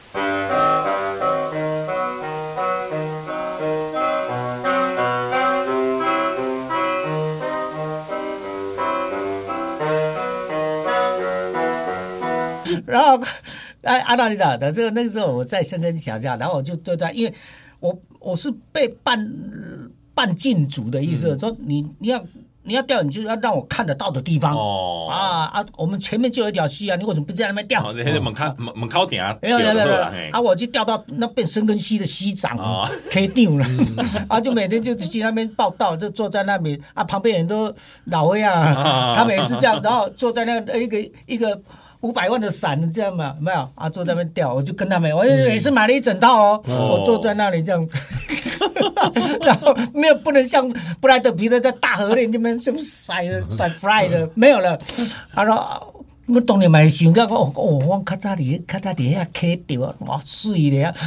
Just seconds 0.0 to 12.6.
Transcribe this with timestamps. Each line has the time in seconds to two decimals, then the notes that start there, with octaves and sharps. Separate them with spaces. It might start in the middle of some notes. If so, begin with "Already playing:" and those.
0.14 G2
0.49 D#3 F#3 C4
0.83 G2
1.18 D#3 F#3 C4
1.52 D#3
1.87 F#3 B3
2.21 D#3
2.55 F#3 B3
2.90 D#3
3.25 F#3 C4 D#4
3.59 D#3
3.93 F#3 C4 D#4
4.28 B2
4.63 F#3 C4
4.97 B2
5.31 F#3 C4
5.66 C3
6.00 F#3 C4 E4
6.35 C3
6.69 F#3 C4 E4
7.04 D#3
7.38 G3 C4 D#4
7.72 D#3
8.07 G3 C4 D#4
8.41 G2
8.76 F#3 C4 E4
9.11 G2
9.45 F#3 C4 E4
9.80 D#3
10.14 F#3 B3
10.48 D#3
10.83 F#3 B3
11.17 F#2
11.52 E3 B3
11.86 F#2
12.20 E3 B3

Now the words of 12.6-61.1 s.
然后哎，阿道你讲的，这个那个时候我在深圳想下，然后我就对他，因为我我是被半半禁足的意思，说你你要。你要钓，你就要让我看得到的地方。哦啊啊！我们前面就有一条溪啊，你为什么不在那边钓？好，那些门口门门口顶啊，没有没有没有 啊，我就钓到那变深根溪的溪长哦，K 定了，啊，就每天就去那边报道，就坐在那边啊，旁边人都老威啊，啊他们也是这样，然后坐在那个一个一个五百万的伞这样嘛，没有啊，坐在那边钓，我就跟他们，我也是买了一整套哦，我坐在那里这样。然后没有不能像 布莱德皮特在大河里这边这么甩的甩 fly 的没有了。然后我当年嘛想讲哦哦，我较早伫较早伫遐溪钓啊，哇水咧啊！